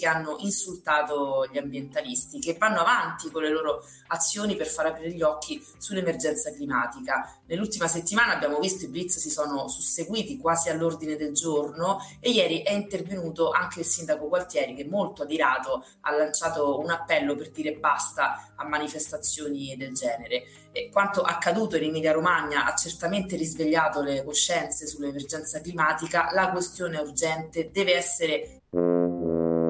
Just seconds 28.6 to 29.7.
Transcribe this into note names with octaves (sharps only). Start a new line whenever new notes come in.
F2
E2